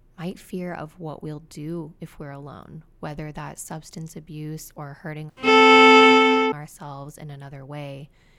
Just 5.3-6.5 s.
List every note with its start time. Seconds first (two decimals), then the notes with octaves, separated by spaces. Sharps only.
5.42 C4 A4